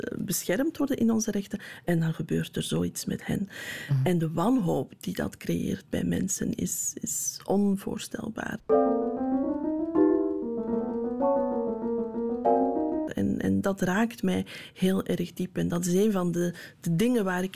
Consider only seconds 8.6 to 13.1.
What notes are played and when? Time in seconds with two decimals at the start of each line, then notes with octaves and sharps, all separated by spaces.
8.69 C4 A4 D5 F5
8.86 A#3
9.01 B3
9.17 C4
9.32 C#4
9.43 D#4
9.48 D4
9.63 D#4
9.79 E4
9.95 D#4 F4 G4 B4
10.10 E4
10.42 A#3
10.57 A3
10.68 A#3
10.73 A3
10.81 B3
10.88 A#3
11.04 B3
11.20 C#4 C#5 F#5 A5 C#6
11.36 B3
11.51 A#3
11.67 A3
11.82 A#3
11.98 A3
12.14 A#3
12.29 B3
12.45 C4 F#4 A#4 D5 F5 G#5
12.56 C4
12.60 C#4
12.75 D#4
12.92 D#4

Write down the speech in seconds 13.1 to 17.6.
en, en dat raakt mij heel erg diep. En dat is een van de, de dingen waar ik